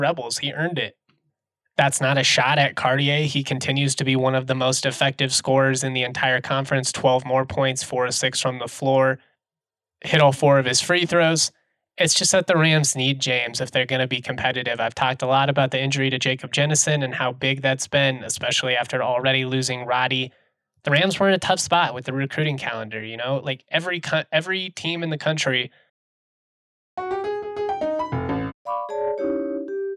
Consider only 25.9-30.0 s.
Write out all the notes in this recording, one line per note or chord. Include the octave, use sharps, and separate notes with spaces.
F#4
G4
G#4
G#4
G#4
G5
D#4
B5
F1
A1
D5 F5 B5 C#6 D6
G#4 C#5 D5 A5
C#4 D#4 E4 G4 C#5
G4